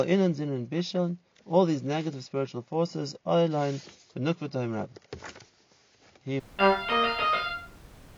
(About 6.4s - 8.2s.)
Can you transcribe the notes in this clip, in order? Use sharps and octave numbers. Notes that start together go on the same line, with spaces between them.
G3 F5
A#3 D#5
F5
D#5
F5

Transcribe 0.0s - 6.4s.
Ilan Zin Bishon, all these negative spiritual forces are aligned to Nukvatahim Rab. He,